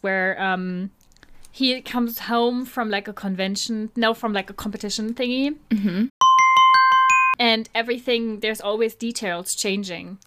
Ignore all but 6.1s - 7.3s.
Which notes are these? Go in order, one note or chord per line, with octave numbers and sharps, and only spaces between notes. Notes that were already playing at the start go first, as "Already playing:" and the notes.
C6
C7
C6
G6
C6
D#7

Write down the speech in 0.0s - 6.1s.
where um he comes home from like a convention, no, from like a competition thingy, Mm-hmm.